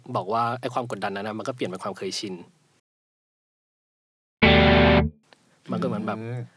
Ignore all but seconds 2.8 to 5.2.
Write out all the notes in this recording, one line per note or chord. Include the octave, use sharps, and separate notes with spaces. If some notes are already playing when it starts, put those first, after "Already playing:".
D#2 B2 G3 A3